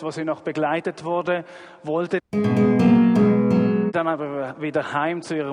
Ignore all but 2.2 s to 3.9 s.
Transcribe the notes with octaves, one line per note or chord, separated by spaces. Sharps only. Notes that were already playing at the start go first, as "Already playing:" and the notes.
G#3
B2
G#3
F#3 A#3
B2 G#3
F#3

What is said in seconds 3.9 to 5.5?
dann aber wieder heim zu ihrer